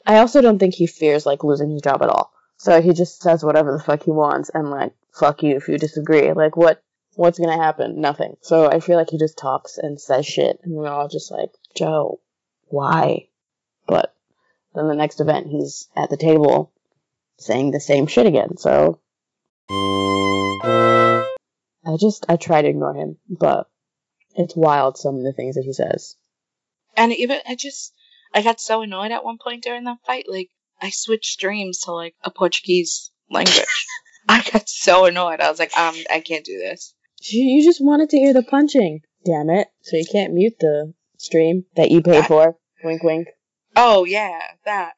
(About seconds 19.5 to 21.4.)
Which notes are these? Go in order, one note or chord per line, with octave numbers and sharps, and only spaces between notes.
G2 C6
A#2 C5 E5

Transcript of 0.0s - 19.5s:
I also don't think he fears like losing his job at all. So he just says whatever the fuck he wants and like fuck you if you disagree. Like what what's gonna happen? Nothing. So I feel like he just talks and says shit and we're all just like, Joe, why? But then the next event he's at the table saying the same shit again. So